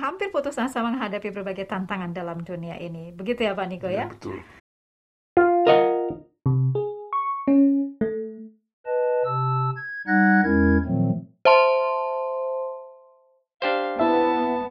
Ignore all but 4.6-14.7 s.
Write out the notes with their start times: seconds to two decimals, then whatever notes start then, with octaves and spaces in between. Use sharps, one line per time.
5.37 F4
5.67 A#4 D#5 F#5
6.46 C3
6.75 G#4
7.13 C#6
7.48 C#4
8.01 A3
8.86 B4 D#5 A5
9.25 C3 A5 E6
9.77 G#6
10.07 G3 D#4 F#5 F#6 G#6 A#6
10.44 E2 G#3 C#4 E4 A#4 G#6
10.86 A#2 D#3 F3 F#3 A3 C4
11.45 C5 E5 A5 C6
13.62 D4 G4 C5 F5
13.99 B3 E4 E5 A5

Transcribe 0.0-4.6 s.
hampir putus asa menghadapi berbagai tantangan dalam dunia ini. Begitu ya Pak Niko ya? betul.